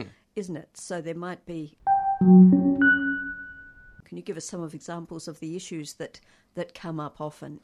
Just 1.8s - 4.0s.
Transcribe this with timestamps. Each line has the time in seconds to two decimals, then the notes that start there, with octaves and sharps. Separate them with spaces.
1.87 G5
2.21 F#3
2.53 C#4
2.82 F#6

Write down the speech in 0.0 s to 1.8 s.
isn't it? So there might be.